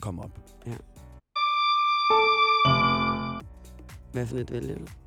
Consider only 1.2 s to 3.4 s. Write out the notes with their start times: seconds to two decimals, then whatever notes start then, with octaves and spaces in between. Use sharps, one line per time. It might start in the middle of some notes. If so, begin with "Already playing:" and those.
1.36 D6
2.10 A4
2.65 F1 F#7